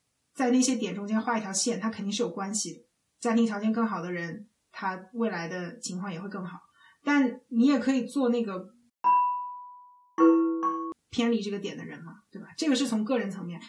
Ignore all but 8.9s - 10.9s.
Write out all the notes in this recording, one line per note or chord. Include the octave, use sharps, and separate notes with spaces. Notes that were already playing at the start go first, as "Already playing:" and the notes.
B5
E4 B4 C#6
C#6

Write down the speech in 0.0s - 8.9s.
在那些点中间画一条线，它肯定是有关系的。家庭条件更好的人，他未来的情况也会更好。但你也可以做那个